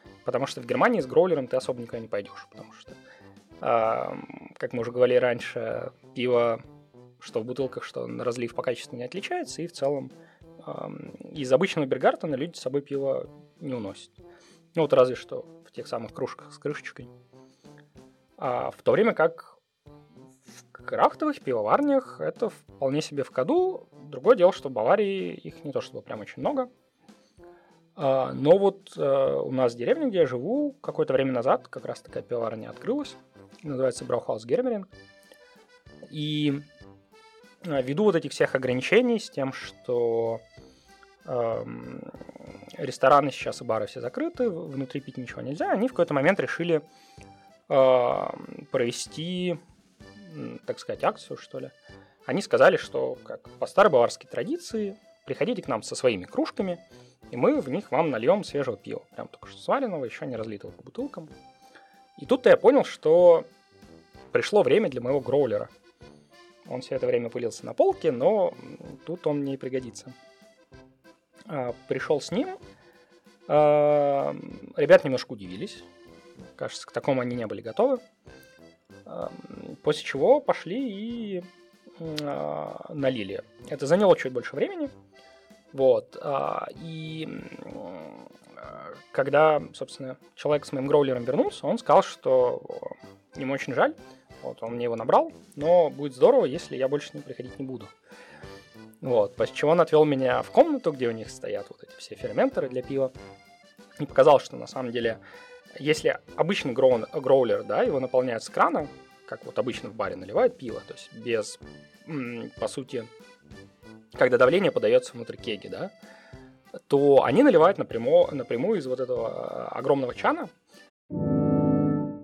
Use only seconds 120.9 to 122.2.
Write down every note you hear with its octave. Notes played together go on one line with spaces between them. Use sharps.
G#1 F2 B2 D4 A4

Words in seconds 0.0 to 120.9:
потому что в Германии с гроулером ты особо никуда не пойдешь, потому что, а, как мы уже говорили раньше, пиво, что в бутылках, что на разлив по качеству не отличается, и в целом а, из обычного Бергартена люди с собой пиво не уносят. Ну вот разве что в тех самых кружках с крышечкой. А в то время как крафтовых пивоварнях это вполне себе в коду. Другое дело, что в Баварии их не то чтобы прям очень много. А, но вот э, у нас в деревне, где я живу, какое-то время назад как раз такая пивоварня открылась. Называется Браухаус Гермеринг. И э, ввиду вот этих всех ограничений с тем, что рестораны сейчас и бары все закрыты, внутри пить ничего нельзя, они в какой-то момент решили э, провести так сказать, акцию, что ли, они сказали, что как по старой баварской традиции, приходите к нам со своими кружками, и мы в них вам нальем свежего пива. Прям только что сваренного, еще не разлитого по бутылкам. И тут-то я понял, что пришло время для моего гроулера. Он все это время пылился на полке, но тут он мне и пригодится. А, пришел с ним. А, ребят немножко удивились. Кажется, к такому они не были готовы. После чего пошли и а, налили. Это заняло чуть больше времени. Вот. А, и когда, собственно, человек с моим гроулером вернулся, он сказал, что ему очень жаль. Вот, он мне его набрал, но будет здорово, если я больше с ним приходить не буду. Вот, после чего он отвел меня в комнату, где у них стоят вот эти все ферментеры для пива. И показал, что на самом деле если обычный гроун, гроулер, да, его наполняют с крана, как вот обычно в баре наливают пиво, то есть без, по сути, когда давление подается внутрь кеги, да, то они наливают напрямую, напрямую из вот этого а, огромного чана.